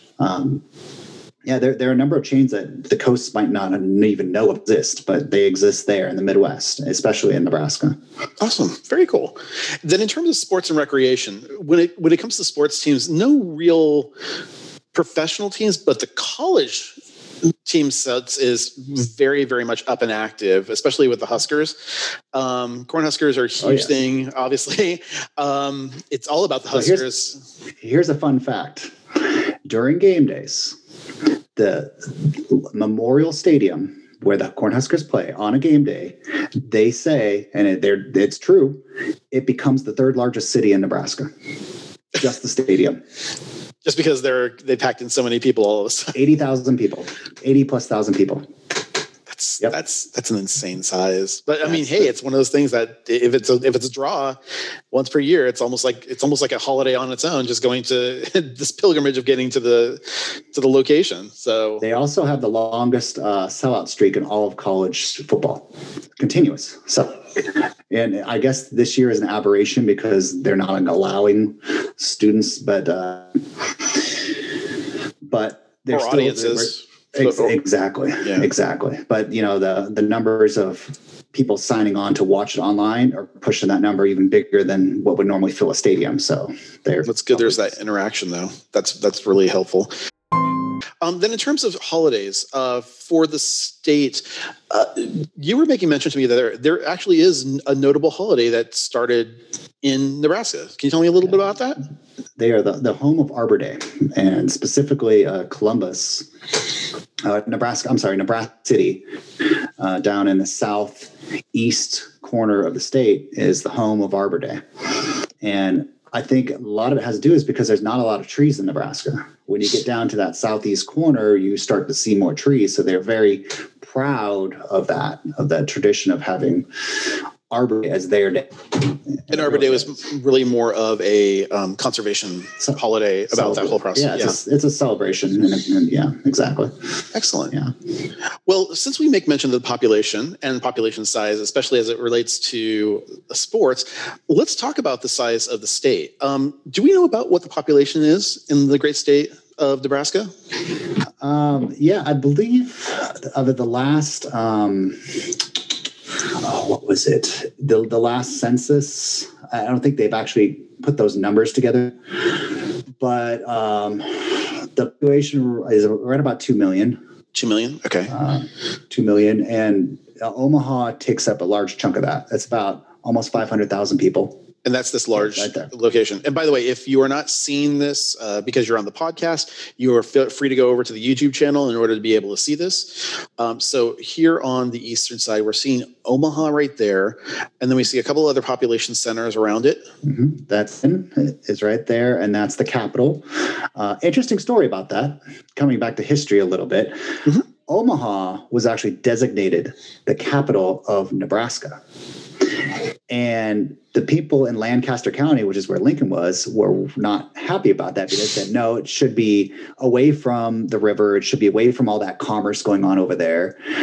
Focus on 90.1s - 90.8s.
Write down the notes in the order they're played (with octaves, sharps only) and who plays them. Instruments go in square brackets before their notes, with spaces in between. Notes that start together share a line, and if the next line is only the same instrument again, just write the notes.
[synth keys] A2 E3 G3 C4 [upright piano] C6